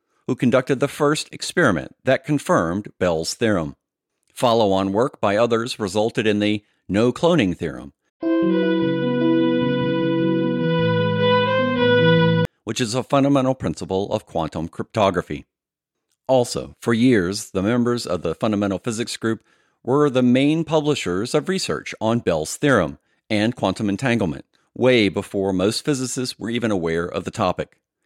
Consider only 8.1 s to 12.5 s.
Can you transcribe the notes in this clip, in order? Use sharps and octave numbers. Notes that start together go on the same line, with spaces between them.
E4 C5
F#3
B4
E4
C#3 B4
B3
E4
B3
C#3
C#3
C#3
F#3
B3
E3 B4
A2
G#3
G#3 B4
G#3
C5
B3
A2 B4
E3
A2